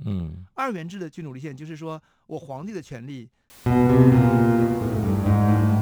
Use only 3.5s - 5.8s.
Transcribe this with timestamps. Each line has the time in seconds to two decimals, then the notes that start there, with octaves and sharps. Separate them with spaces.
3.66 B2
3.90 C3
4.12 A#2
4.59 B2
4.71 A#2
4.81 A2
4.92 G#2
5.03 G2
5.18 A2
5.26 G#2
5.48 A2